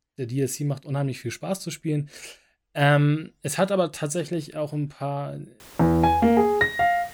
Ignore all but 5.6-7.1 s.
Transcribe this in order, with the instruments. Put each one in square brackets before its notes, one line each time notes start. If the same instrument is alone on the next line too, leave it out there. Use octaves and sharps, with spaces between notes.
[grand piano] E2
G#5
A#3
G#4
A#6
F5